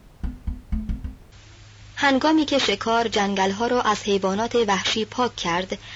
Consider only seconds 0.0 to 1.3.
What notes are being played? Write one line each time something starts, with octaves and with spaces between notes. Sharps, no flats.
B3
B3
A3
B3
B3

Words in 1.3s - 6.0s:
هنگامی که شکار جنگلها را از حیوانات وحشی پاک کرد